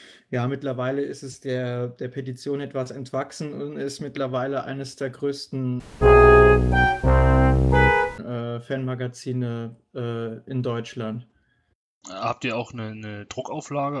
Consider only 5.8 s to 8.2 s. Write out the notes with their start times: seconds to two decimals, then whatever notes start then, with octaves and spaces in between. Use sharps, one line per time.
6.01 B1 C3 G#4
6.72 F#3 G5
7.04 C2 C3 C4
7.71 G#4 A#4 B4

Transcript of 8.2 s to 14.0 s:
äh, Fanmagazine äh, in Deutschland. Habt ihr auch eine, eine Druckauflage?